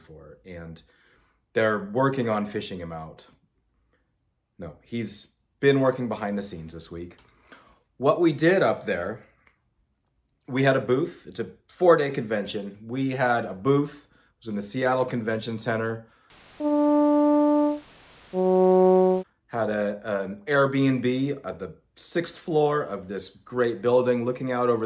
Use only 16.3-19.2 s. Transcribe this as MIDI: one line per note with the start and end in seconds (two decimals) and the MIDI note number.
16.62 17.73 62
18.35 19.18 54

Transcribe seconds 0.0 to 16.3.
for, and they're working on fishing him out. No, he's been working behind the scenes this week. What we did up there, we had a booth. It's a four day convention. We had a booth, it was in the Seattle Convention Center,